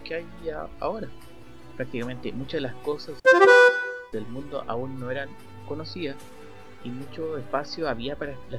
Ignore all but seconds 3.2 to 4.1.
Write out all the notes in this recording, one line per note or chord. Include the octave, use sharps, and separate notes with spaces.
C5
F4
G4
B4